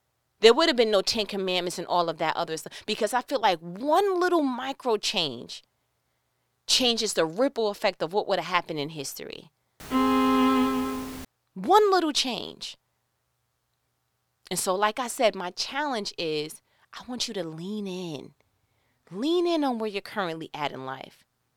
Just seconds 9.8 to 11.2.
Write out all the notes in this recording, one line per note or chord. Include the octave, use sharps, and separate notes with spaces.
C4 G#4